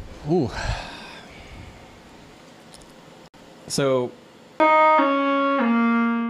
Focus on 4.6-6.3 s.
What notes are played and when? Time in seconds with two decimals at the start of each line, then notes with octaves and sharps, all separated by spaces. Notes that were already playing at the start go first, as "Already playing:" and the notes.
Already playing: D#4
4.98 C#4
5.61 A#3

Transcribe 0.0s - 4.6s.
Ooh. So,